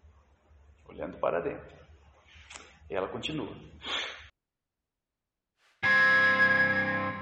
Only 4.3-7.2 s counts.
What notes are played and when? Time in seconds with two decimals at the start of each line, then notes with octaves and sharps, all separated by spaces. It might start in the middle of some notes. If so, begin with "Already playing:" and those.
5.83 G2 C4 G#6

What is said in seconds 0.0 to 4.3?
Olhando para dentro. Ela continua.